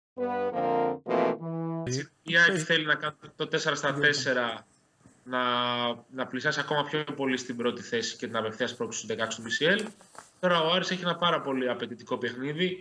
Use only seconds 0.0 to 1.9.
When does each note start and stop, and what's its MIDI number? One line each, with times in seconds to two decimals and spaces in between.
0.18 0.49 43
0.18 0.49 59
0.18 0.49 71
0.52 0.91 41
0.52 0.91 50
0.52 0.91 53
0.52 0.91 58
0.52 0.91 60
0.52 0.91 70
1.07 1.31 47
1.07 1.31 52
1.07 1.31 53
1.07 1.31 57
1.07 1.31 58
1.07 1.31 60
1.40 1.83 52